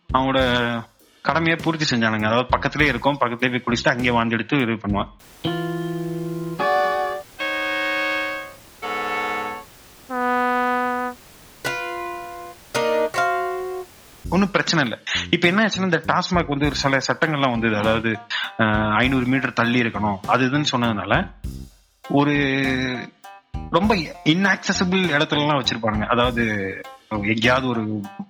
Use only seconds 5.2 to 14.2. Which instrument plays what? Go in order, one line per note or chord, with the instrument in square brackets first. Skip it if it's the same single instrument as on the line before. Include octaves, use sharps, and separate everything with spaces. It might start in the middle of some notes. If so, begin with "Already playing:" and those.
[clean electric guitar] E3 F4
[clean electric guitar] F#4 G#4 [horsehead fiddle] D5 F#5
[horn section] D#4 C5 C#5 D#5 F#5
G#2 B3 A4 C#5 A5
[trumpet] B3
[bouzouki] F4 B4
A#3 D4 D#4 D#5
F#4 C5 F5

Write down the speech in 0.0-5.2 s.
அவங்களோட கடமையை பூர்த்தி செஞ்சானுங்க. அதாவது பக்கத்துலயே இருக்கும் பக்கத்துலயே போய் குடிச்சிட்டு அங்கேயே வாந்தி எடுத்து இது பண்ணுவான்.